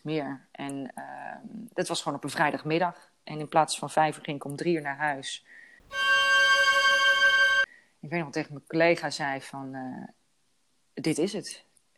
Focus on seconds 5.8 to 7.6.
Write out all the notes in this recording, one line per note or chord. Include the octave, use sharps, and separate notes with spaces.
C#5 G6